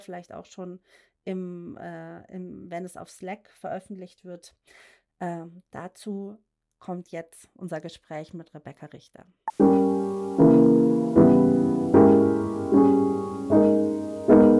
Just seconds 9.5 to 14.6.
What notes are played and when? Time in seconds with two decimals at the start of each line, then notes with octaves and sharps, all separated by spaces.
9.59 G3 C#4 G4 A#4
10.38 C#3 E3 A#3 E4
11.16 C#3 E3 G3 B3 E4
11.94 G#3 C#4 E4 G4 A#4
12.72 G3 C#4 G#4
13.50 G#3 D#4 A#4
14.28 G#3 B3 D#4 A#4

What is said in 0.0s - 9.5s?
vielleicht auch schon im, äh, im wenn es auf Slack veröffentlicht wird. Äh, dazu kommt jetzt unser Gespräch mit Rebecca Richter.